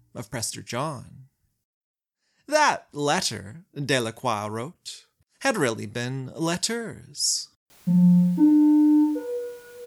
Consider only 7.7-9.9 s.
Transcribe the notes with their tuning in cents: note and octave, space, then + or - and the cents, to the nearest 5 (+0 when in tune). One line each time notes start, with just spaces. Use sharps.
F3 +30
D4 +40
B4 -35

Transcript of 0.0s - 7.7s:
of Prester John. That letter, Delacroix wrote, had really been letters